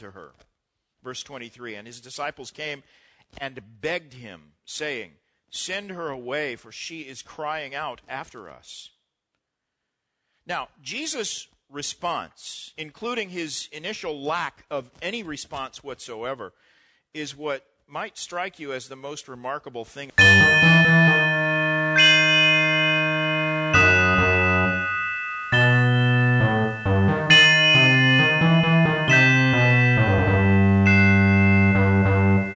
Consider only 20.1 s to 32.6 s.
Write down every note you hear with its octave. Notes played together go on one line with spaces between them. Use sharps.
G2 A6 D#7 G7
D#3
E3
E3
D#3
G6 C7 D#7 F#7
F#2 D#6 F#6 B6 E7
F#2
B2 A6 E7 G7
A2
G2
D#3
D#3 A6 C7 D#7 F#7
C3
D#3
E3
E3
D#3
C3 G6 B6 E7 G7
B2
A2
G2
F#2
G2
F#6 C7 E7
G2
G2